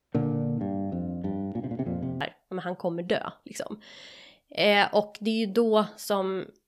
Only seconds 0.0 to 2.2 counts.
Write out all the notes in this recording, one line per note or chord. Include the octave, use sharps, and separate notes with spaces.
A#2 D3
G2
F2
G2
A#2
C3
A#2
C3
F2 A#2
C3